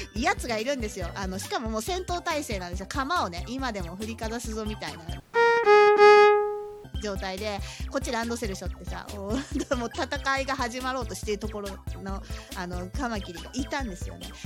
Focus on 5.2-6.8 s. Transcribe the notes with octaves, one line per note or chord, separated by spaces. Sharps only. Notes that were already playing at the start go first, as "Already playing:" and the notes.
A#4
G#4
G#4